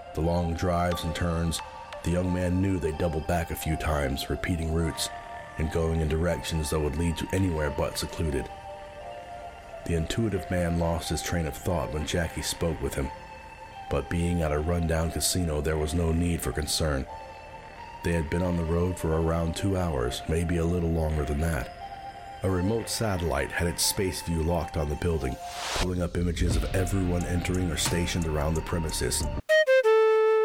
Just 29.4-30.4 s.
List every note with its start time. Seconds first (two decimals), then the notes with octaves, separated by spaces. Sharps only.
29.49 D#5
29.67 C5
29.84 A4